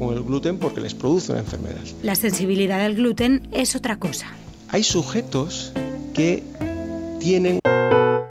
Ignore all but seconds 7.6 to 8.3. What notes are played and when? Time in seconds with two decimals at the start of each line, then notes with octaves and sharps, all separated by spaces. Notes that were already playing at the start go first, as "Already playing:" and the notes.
7.65 B2 A#4 C5
7.91 B2 A4 B4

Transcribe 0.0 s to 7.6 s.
con el gluten porque les produce una enfermedad. La sensibilidad al gluten es otra cosa. Hay sujetos que tienen